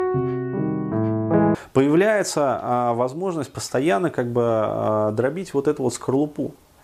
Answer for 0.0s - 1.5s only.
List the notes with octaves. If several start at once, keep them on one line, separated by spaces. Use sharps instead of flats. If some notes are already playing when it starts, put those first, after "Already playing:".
Already playing: F#4
C3
D#3 G3
A2
E3 G#3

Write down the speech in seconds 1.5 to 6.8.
появляется а, возможность постоянно как бы а, дробить вот эту вот скорлупу.